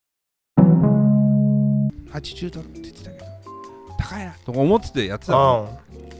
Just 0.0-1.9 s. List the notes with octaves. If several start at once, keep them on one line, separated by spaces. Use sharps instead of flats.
E3 F#3 C4
C#3 G#3